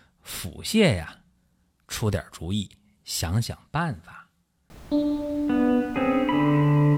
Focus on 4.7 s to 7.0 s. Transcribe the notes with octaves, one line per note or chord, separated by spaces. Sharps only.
D4
B3
C4 C#4 G#4
D3 B5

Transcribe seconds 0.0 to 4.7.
腹泻呀出点主意，想想办法。